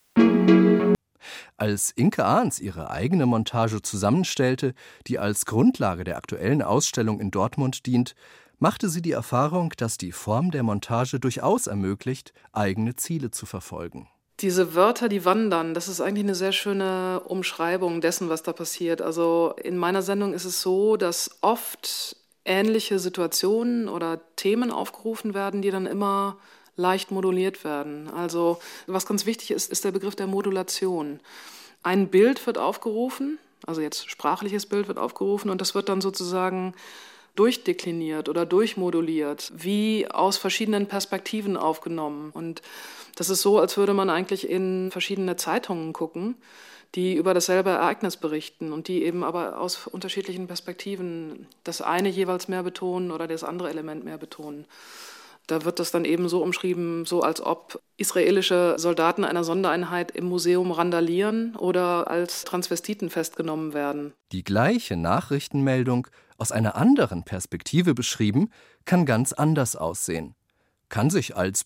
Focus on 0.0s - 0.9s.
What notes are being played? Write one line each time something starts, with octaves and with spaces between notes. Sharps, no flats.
F#3 A#3 E4 G#4
F#3 A#3 E4 G#4
F#3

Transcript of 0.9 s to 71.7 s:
Als Inke Ahns ihre eigene Montage zusammenstellte, die als Grundlage der aktuellen Ausstellung in Dortmund dient, machte sie die Erfahrung, dass die Form der Montage durchaus ermöglicht, eigene Ziele zu verfolgen. Diese Wörter, die wandern, das ist eigentlich eine sehr schöne Umschreibung dessen, was da passiert. Also in meiner Sendung ist es so, dass oft ähnliche Situationen oder Themen aufgerufen werden, die dann immer leicht moduliert werden. Also was ganz wichtig ist, ist der Begriff der Modulation. Ein Bild wird aufgerufen, also jetzt sprachliches Bild wird aufgerufen und das wird dann sozusagen durchdekliniert oder durchmoduliert, wie aus verschiedenen Perspektiven aufgenommen. Und das ist so, als würde man eigentlich in verschiedene Zeitungen gucken, die über dasselbe Ereignis berichten und die eben aber aus unterschiedlichen Perspektiven das eine jeweils mehr betonen oder das andere Element mehr betonen. Da wird das dann eben so umschrieben, so als ob israelische Soldaten einer Sondereinheit im Museum randalieren oder als Transvestiten festgenommen werden. Die gleiche Nachrichtenmeldung aus einer anderen Perspektive beschrieben, kann ganz anders aussehen, kann sich als